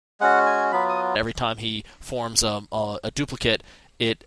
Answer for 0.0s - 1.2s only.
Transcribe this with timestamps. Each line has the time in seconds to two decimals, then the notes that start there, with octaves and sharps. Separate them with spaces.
0.20 G#3 C#4 F#4 F#5
0.46 G#5
0.72 F#3 B3 F4 B5
0.89 D#6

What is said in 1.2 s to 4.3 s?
every time he forms a, a, a duplicate, it